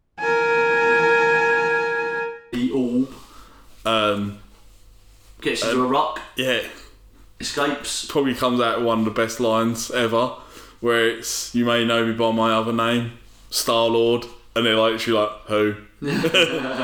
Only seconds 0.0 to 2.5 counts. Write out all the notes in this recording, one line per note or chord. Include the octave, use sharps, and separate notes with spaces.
A#4 G#5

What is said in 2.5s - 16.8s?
the orb. Um, Gets into a rock, yeah, escapes. probably comes out one of the best lines ever, where it's "You may know me by my other name, Star Lord," and they're like, "She like who?"